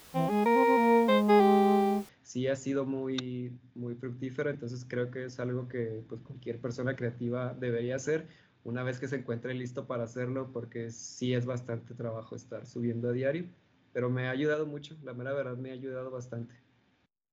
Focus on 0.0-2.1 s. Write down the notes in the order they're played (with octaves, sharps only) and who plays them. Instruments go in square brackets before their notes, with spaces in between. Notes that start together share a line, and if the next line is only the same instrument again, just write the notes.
[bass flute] E3 [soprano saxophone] C4
[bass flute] G#3 [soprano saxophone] G#4
[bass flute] A#3 [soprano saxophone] A#4
[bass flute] C4
C4
A#3
[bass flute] G#3 [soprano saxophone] C5
[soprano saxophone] G#4
G4